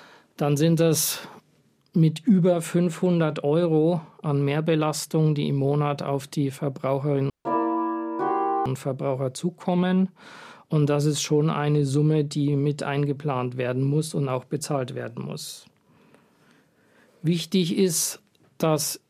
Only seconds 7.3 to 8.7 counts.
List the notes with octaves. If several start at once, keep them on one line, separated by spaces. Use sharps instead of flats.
A#3 E4 D5 A5
F#4 G4 C6